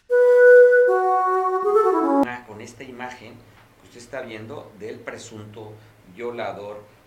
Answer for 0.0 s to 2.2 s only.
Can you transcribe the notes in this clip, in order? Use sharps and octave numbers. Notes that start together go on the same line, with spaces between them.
B4
F#4
G#4
A4
F#4
E4
C#4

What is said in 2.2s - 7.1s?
con esta imagen que usted está viendo del presunto violador